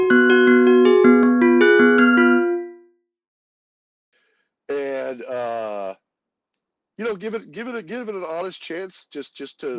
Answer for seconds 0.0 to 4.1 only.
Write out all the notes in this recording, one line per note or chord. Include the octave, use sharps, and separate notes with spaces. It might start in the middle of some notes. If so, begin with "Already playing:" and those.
Already playing: F#4
B3 F#6
F#4
B3
F#4
G#4
B3
B3
F4
G#4 F#6
B3
B3 F6
F4